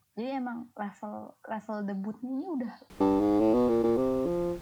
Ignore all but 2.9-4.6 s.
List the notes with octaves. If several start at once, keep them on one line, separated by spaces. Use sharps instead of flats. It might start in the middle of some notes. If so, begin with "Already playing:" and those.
G2
G#2
A2
B2
A#2
A#2
C3
F3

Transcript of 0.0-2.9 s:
jadi emang level level debutnya ini udah